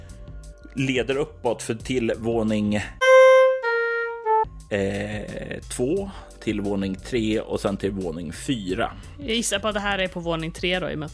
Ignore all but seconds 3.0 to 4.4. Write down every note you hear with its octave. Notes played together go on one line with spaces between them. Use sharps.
C5
A#4
A4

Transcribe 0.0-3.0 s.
leder uppåt för till våning